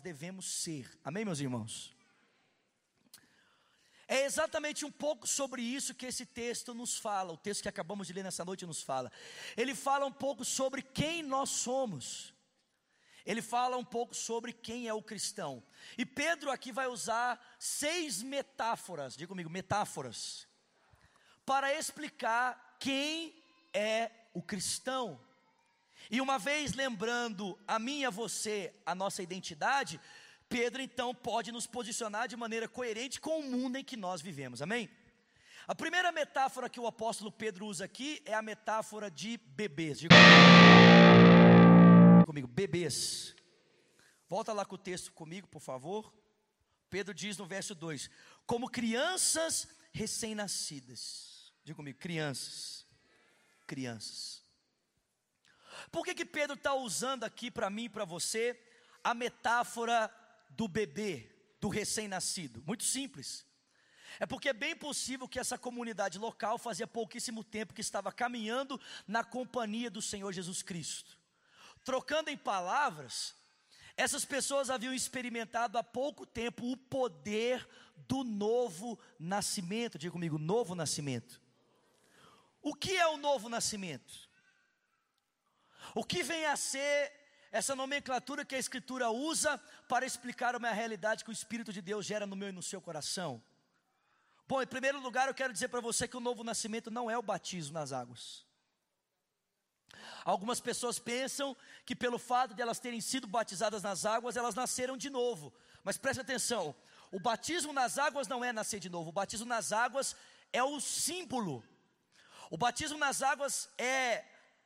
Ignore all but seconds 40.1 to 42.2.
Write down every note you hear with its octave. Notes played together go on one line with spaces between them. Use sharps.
F3 A3 A#3 D5 D#5